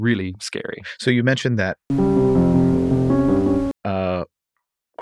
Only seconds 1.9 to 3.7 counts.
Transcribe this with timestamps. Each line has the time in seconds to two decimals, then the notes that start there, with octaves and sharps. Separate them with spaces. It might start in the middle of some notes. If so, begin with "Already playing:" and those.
Already playing: C#3
1.98 G3
2.16 C3
2.35 F2
2.54 C3
2.73 F1
2.91 C3
3.10 C#4
3.28 G2
3.46 C#4